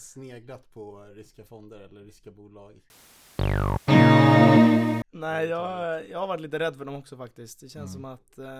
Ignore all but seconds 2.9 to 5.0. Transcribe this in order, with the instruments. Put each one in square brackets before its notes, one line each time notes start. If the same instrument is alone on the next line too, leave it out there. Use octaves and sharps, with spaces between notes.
[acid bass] G1
[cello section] A#2 D#4 [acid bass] C#3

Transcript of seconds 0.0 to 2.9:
sneglat på ryska fonder eller ryska bolag.